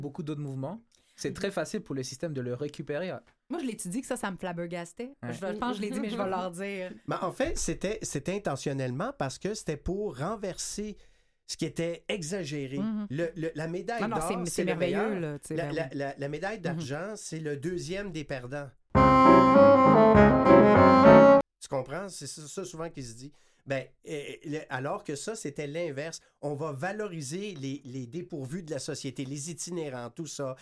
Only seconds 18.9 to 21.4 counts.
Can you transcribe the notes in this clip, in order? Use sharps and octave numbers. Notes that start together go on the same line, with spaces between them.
C#2 C4
C3 F#3 C#4 E4
G#2 C#4
C4
D#3 G#3
A3
C#2 G#3
C4
C3 F#3 C4 C#4 E4
G#3
F#2 C4
D#3 F#3 A3 C#4 D#4